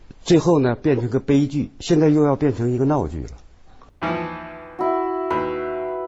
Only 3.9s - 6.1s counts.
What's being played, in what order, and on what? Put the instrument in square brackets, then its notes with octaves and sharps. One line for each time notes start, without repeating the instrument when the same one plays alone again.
[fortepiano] D#2 E3 F3
[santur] E4 F#4
[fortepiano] D#2 [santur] B4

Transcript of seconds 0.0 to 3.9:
最后呢变成个悲剧，现在又要变成一个闹剧了。